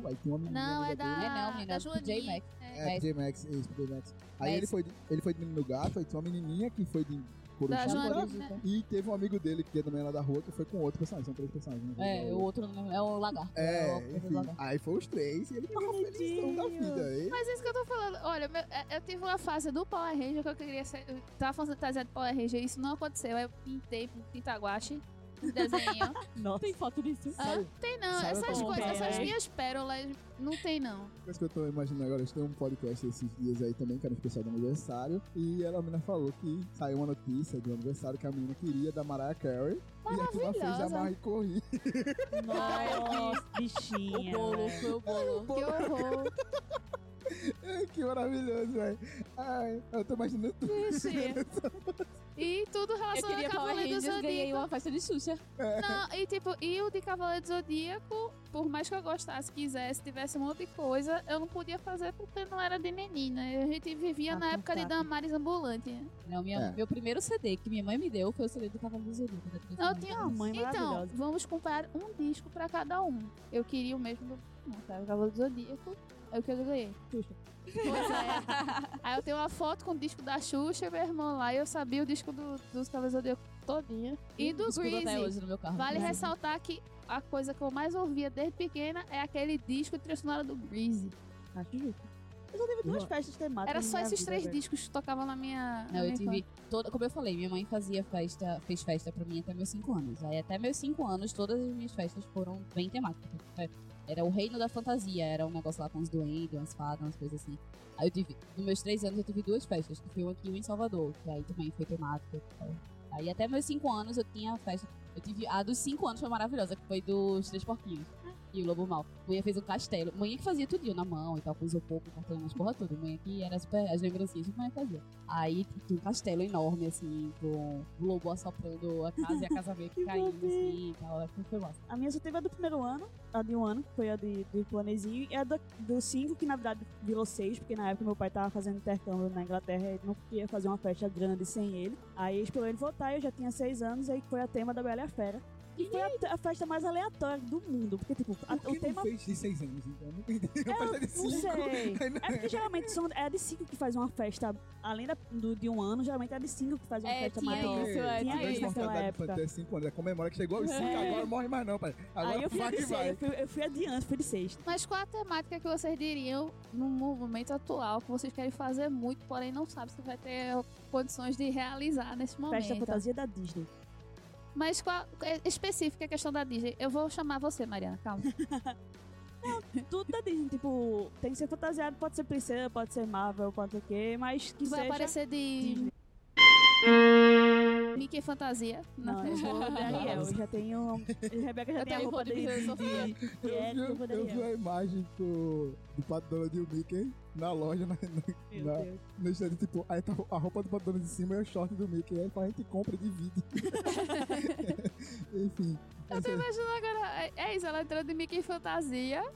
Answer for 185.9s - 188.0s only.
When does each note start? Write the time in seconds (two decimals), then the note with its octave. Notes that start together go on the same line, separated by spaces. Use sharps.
186.38 C6
186.84 A#3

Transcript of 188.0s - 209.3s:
Mickey Fantasia na Não, eu vou de Ariel, eu já tenho... Rebeca já Eu tem a tenho roupa de de... de- de Eu vi, eu de vi a imagem do, do Pato Donald e o Mickey na loja, na, Meu na, Deus. no stand, tipo, aí tá a roupa do Donald de cima e o short do Mickey. Aí a gente compra e divide. Enfim. Eu tô imaginando agora, é- é isso, ela entrando de Mickey Fantasia.